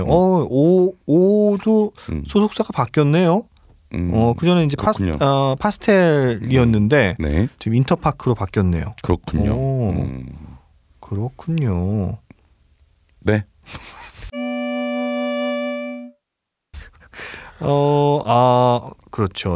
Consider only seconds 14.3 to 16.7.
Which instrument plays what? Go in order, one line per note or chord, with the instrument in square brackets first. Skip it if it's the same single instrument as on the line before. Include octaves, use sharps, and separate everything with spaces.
[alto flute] B3 [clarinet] D5